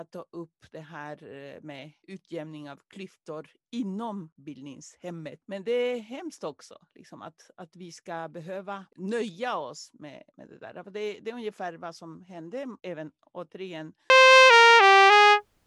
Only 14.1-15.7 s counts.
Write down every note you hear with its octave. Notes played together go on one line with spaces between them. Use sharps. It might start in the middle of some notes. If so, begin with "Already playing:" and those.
Already playing: C5
A#4
G4
G#4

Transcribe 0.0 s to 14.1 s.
ta upp det här eh, med utjämning av klyftor inom bildningshemmet. Men det är hemskt också. Liksom liksom, att, att vi ska behöva nöja oss med, med det där. För det, det är ungefär vad som hände, även återigen